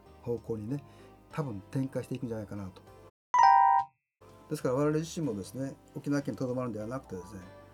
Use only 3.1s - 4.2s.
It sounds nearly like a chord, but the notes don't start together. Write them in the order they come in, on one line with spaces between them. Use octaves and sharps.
B5 A#5 G5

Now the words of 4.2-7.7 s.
ですから我々自身もですね沖縄県にとどまるんではなくてですね